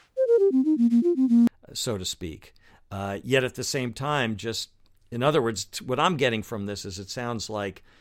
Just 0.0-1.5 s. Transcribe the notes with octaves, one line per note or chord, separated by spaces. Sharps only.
C5
A#4
G4
C4
D#4
A#3
A#3
F4
C4
A#3